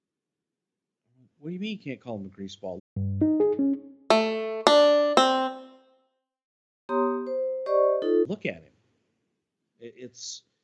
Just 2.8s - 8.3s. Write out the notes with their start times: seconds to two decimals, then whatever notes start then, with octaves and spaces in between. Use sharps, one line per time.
2.97 G2
3.22 D#4
3.40 G#4
3.59 C#4
4.10 A3
4.67 D4
5.17 C4
6.89 B3 G4 C#5 A#5 C6 D#6
7.27 C5
7.66 G4 C5 D5 D#5 C#6
8.02 D#4 F4 A4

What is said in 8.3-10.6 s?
Look at him. It, it's